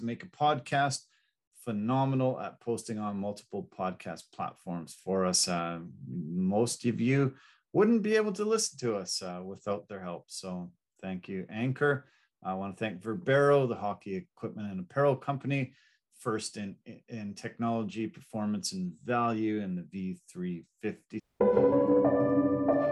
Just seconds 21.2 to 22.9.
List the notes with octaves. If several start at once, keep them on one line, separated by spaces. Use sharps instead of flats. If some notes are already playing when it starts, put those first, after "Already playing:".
G3 B4
C#3 B4
D4 C#5
D4 C#5
C#3 D5
C#3
D4
C#3
D3 D5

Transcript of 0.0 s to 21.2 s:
make a podcast. Phenomenal at posting on multiple podcast platforms for us. Uh, most of you wouldn't be able to listen to us uh, without their help. So thank you, Anchor. I want to thank Verbero, the hockey equipment and apparel company first in, in technology, performance, and value, and the V350